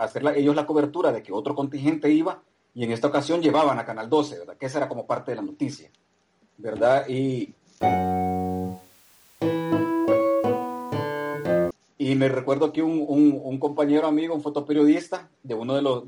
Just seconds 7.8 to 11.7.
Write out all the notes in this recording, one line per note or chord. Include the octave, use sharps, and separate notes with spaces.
F#2 F#5
E3
E4
C#5
B3
D3
F2